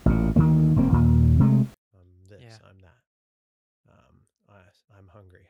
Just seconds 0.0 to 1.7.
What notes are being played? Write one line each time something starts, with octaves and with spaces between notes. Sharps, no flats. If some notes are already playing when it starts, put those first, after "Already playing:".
A1 A#2
D2 D#3 F3 A#3
F1 F#2 A#3 C4
D#2 A#2
C3 G#3 A3